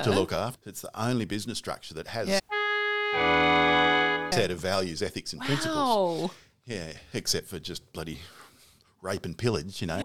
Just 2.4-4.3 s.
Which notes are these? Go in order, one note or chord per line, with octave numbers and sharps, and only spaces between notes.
G#4
E2 D4 B4 F#5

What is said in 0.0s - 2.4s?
to look after. It's the only business structure that has Yeah.